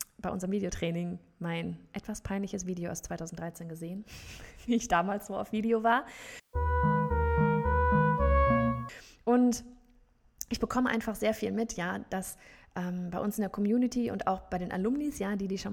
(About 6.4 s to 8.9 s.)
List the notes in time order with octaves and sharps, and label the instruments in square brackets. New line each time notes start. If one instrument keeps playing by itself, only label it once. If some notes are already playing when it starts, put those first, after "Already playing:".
[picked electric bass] D#2 [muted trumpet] B4
[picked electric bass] D#3 G#3
[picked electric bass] D#2 [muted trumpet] A#4
[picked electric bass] D#3 G#3
[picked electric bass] D#2 [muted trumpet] B4
[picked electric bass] D#3 G#3
[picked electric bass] C#2 [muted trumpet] C#5
[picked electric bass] B2 A#3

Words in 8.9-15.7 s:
Und ich bekomme einfach sehr viel mit, ja, dass ähm, bei uns in der Community und auch bei den Alumnis, ja, die, die schon